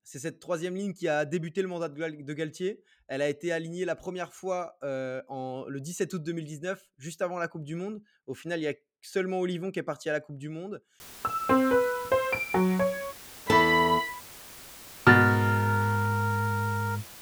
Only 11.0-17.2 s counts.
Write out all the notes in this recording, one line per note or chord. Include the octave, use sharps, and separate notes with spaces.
E6
C4
B4
C5
D7
F#3
C#5
E2 A4 B5
G#2 B2 A#4 F6 A6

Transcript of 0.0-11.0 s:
C'est cette troisième ligne qui a débuté le mandat de, Gal- de Galtier. Elle a été alignée la première fois en, le 17 août 2019, juste avant la Coupe du Monde. Au final, il y a seulement Olivon qui est parti à la Coupe du Monde.